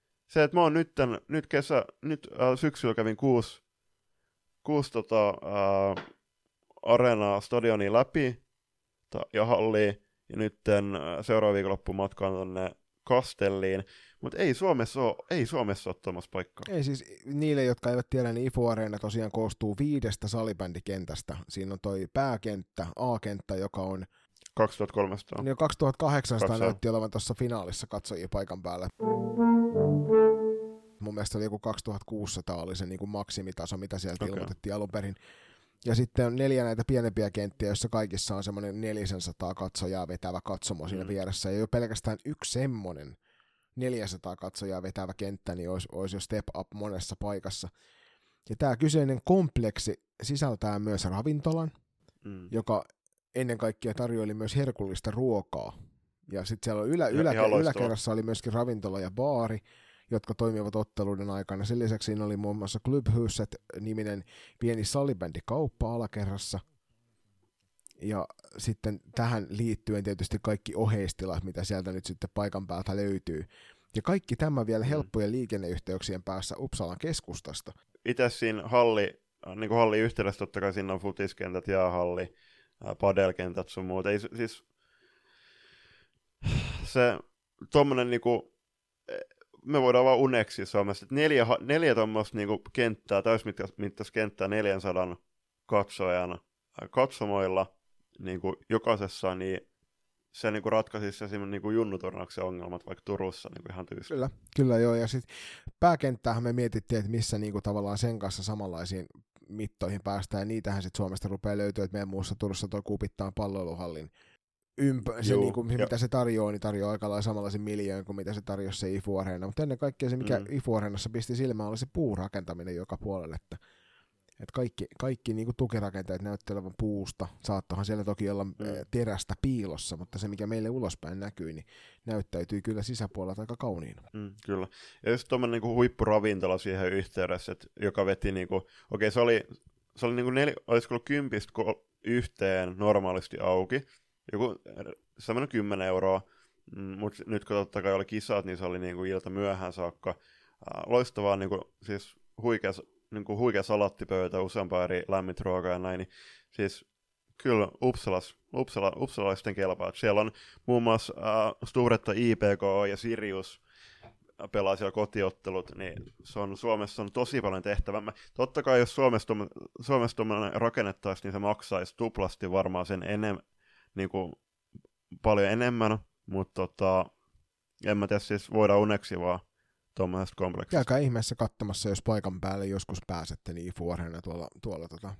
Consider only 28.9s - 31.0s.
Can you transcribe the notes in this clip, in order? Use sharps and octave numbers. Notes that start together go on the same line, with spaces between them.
A#2 G3 A3 A#3 A4
A#3 A#4
G2 D3 A3
A3 A4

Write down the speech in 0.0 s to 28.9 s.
Se, että mä oon nyt, tämän, nyt kesä, nyt äh, syksyllä kävin kuusi, kuusi tota, äh, areenaa stadionia läpi ta, ja halliin, ja nyt seuraava viikonloppu matkaan tonne Kastelliin, mutta ei Suomessa ole, ei Suomessa ole tuommoista paikkaa. Ei siis niille, jotka eivät tiedä, niin IFO Arena tosiaan koostuu viidestä salibändikentästä. Siinä on toi pääkenttä, A-kenttä, joka on 2300. Niin 2800 Katso. näytti olevan tuossa finaalissa katsojia paikan päällä.